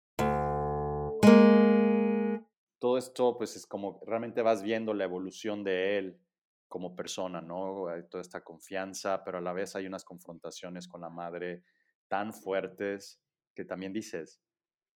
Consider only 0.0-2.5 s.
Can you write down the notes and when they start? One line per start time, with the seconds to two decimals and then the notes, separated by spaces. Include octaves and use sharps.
0.19 D2
1.23 G#3 A#3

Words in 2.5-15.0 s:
todo esto pues es como realmente vas viendo la evolución de él como persona, ¿no? Hay toda esta confianza, pero a la vez hay unas confrontaciones con la madre tan fuertes que también dices,